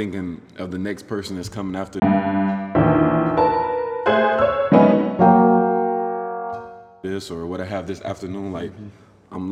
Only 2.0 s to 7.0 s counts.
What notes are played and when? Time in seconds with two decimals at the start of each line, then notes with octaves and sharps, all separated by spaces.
2.02 G2
2.75 A#1 E2 D#3
3.37 A#4 B4 A5
4.06 A3 G#4 C5 G#5 C6 F#6
4.39 C#5 E6
4.72 F#3 G#3 A3 B3 C#4 D#4
5.19 F#3 A#3 G5